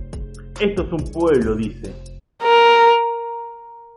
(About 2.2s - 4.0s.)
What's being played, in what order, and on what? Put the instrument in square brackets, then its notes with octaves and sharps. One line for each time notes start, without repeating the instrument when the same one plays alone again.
[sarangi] A#4